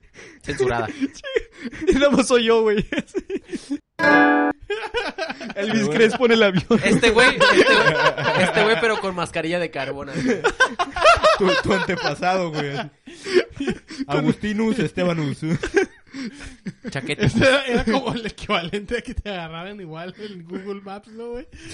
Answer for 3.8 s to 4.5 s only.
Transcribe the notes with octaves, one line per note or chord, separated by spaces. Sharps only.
B3 D4 E4 G#4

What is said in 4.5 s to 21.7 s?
Elvis bueno. Crespo en el avión. Este güey, este güey, este güey, pero con mascarilla de carbón. así. Tu, tu antepasado, güey. Agustinus Estebanus. Chaqueta. Era, era como el equivalente a que te agarraran igual en Google Maps, ¿no, güey?